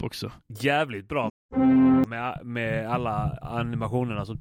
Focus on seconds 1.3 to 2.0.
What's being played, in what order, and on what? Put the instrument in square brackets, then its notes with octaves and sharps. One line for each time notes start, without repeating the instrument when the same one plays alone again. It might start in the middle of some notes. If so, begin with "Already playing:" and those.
[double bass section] F2 C3 C4